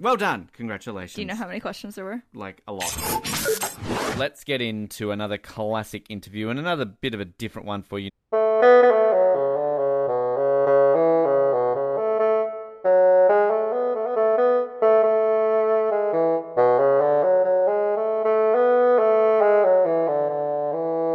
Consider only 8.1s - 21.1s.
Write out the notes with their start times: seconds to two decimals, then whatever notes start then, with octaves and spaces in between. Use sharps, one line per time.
8.32 A3
8.62 B3
8.83 B3
8.91 A3
9.13 F#3
9.35 C#3
9.56 D3
9.78 C#3
10.08 B2
10.36 C#3
10.66 C#3
10.95 E3
11.25 C#3
11.53 B2
11.75 C#3
11.97 A3
12.19 A3
12.84 F#3
13.29 G#3
13.50 A3
13.73 B3
13.95 A3
14.06 B3
14.16 A3
14.38 B3
14.82 A3
15.03 A3
15.91 G#3
16.13 E3
16.57 B2
16.79 C#3
17.00 D3
17.23 F#3
17.44 F#3
17.67 G#3
17.96 A3
18.24 A3
18.55 B3
18.98 A3
19.41 G#3
19.64 F#3
19.85 E3
20.08 D3
20.29 D3
20.73 E3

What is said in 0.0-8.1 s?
Well done. Congratulations. Do you know how many questions there were? like a lot. Let's get into another classic interview and another bit of a different one for you